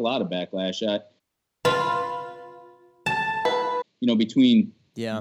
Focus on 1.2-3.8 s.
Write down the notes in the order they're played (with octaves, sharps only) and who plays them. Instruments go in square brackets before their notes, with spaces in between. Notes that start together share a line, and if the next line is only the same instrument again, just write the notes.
[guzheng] F4 [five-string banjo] B4
[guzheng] A5
[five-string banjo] B4